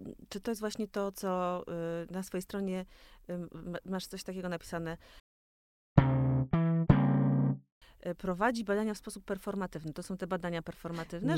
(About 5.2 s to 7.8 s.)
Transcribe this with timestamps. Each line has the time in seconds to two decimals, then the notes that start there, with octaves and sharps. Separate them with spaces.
5.97 D2 C3
6.53 E3
6.89 C#3 G3 A#3 C4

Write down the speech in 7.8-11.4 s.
y, prowadzi badania w sposób performatywny. To są te badania performatywne, nie.